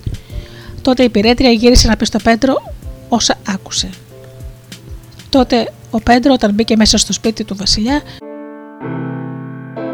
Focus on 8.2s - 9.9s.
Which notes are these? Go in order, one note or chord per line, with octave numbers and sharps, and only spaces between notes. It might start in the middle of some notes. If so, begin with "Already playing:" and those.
Already playing: A3 D4 A4
C3 E3 A3
A3 C4 E4